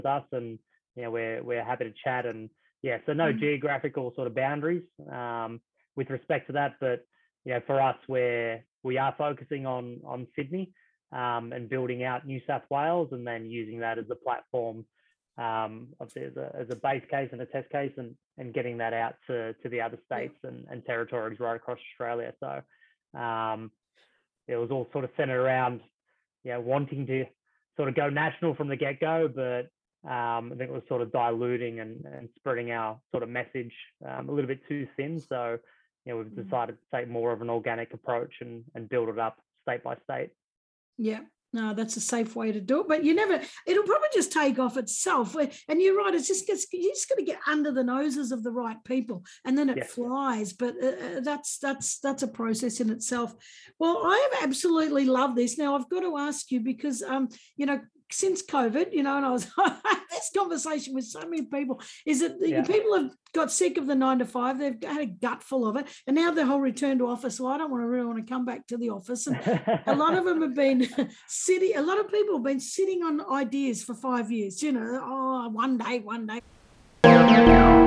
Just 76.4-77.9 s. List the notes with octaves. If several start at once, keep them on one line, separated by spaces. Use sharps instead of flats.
E3 A#3 C5 G5 G#6
A3
E1 E4 F#5 G5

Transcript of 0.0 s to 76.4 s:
with us. And you know, we're we're happy to chat. And yeah, so no mm-hmm. geographical sort of boundaries um, with respect to that. But you know, for us, where we are focusing on on Sydney and building out New South Wales, and then using that as a platform um, obviously as a, as a base case and a test case and, and getting that out to, to the other states and, and territories right across Australia. So um, it was all sort of centered around, you know, wanting to sort of go national from the get go, but um, I think it was sort of diluting and, and spreading our sort of message um, a little bit too thin. So, you know, we've mm. decided to take more of an organic approach and, and build it up state by state. Yeah, no, that's a safe way to do it. But you never, it'll probably just take off itself. And you're right, it's just gets, you just got to get under the noses of the right people and then it yes. flies. But uh, uh, that's that's that's a process in itself. Well, I have absolutely loved this. Now I've got to ask you because um, you know, since COVID, you know, and I was this conversation with so many people is that yeah. people have got sick of the nine to five. They've had a gutful of it, and now the whole return to office. Well, I don't want to really want to come back to the office, and a lot of them have been sitting. A lot of people have been sitting on ideas for five years. You know, oh, one day, one day,